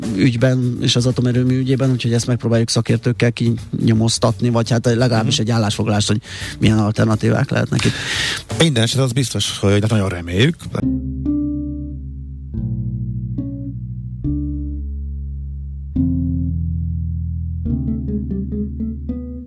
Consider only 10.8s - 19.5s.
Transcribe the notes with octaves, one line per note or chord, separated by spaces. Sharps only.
C#2 C3 C4
D4
B1 A2
C#4
C#2 C#3 D4
E1 E2 C#3 C4
D2 C3 A#3
A3
G#3
G3
G#3
A3
B3